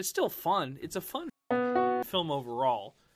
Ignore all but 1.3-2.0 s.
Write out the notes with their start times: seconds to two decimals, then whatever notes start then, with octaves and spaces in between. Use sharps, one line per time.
1.51 B3
1.75 F#4